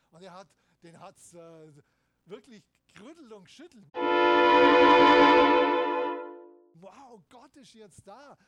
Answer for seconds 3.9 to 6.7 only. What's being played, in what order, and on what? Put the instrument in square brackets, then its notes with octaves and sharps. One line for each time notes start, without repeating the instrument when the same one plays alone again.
[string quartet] D4 F4 A4 B4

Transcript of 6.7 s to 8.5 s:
Wow, Gott ist jetzt da.